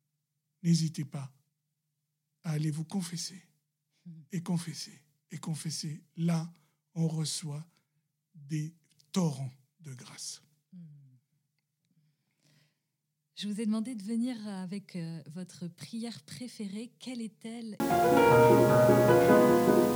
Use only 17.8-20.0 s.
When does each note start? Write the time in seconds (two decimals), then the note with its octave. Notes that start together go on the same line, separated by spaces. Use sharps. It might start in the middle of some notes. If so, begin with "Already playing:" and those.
Already playing: F3 A#3 C#4
17.90 F3 F5
18.03 B4
18.10 A#3 C#4
18.17 A#4
18.30 B2 A#4
18.50 G#3 C#4
18.69 B2
18.88 G#3 C#4
19.08 F3 B4
19.28 G#3 B3 D#4
19.48 F3
19.67 G#3 B3 D#4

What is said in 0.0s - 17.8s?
n'hésitez pas à aller vous confesser et confesser et confesser. Là, on reçoit des torrents de grâce. Je vous ai demandé de venir avec euh, votre prière préférée. Quelle est-elle